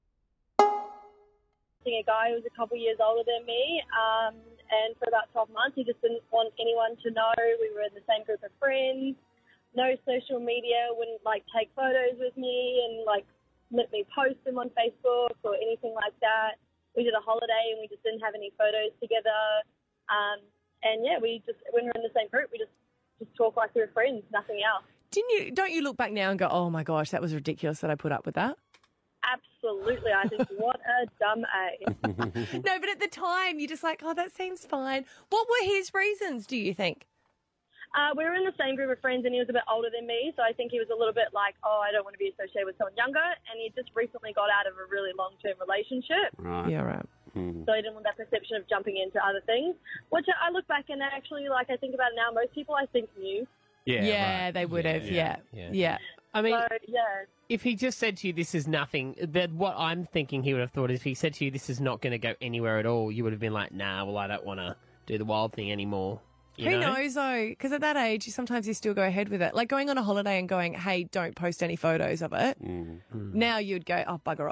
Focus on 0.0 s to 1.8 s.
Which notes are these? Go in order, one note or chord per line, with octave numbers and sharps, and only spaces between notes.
G#4